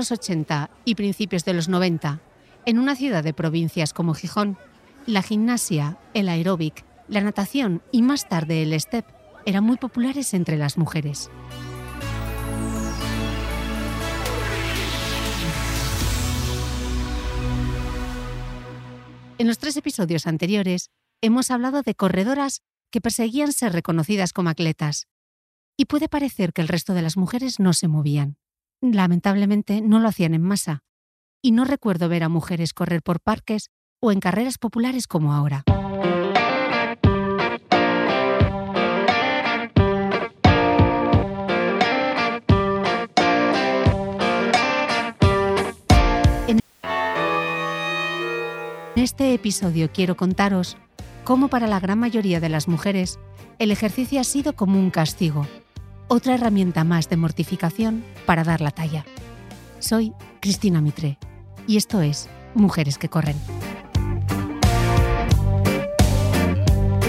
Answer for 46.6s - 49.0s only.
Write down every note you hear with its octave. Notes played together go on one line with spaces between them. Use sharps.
F2 F#4 A4 E5
E3 G#4 D5 D#5 D6 D#6
C#6
F4
A#4